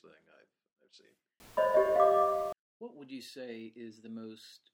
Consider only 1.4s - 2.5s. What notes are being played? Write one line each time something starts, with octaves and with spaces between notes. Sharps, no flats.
C5 C#5 D#5 B5
G4 C#5 D#5
F5 D6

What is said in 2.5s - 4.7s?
What would you say is the most